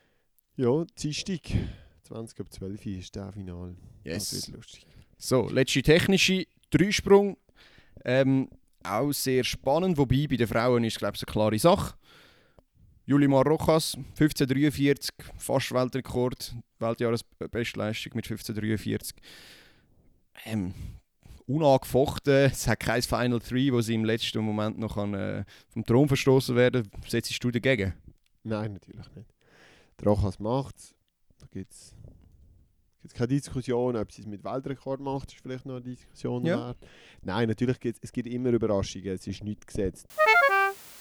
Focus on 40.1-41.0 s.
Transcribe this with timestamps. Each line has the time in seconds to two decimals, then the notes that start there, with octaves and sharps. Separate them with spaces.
40.19 D#5
40.27 A4
40.34 F5
40.42 C#5
40.49 G4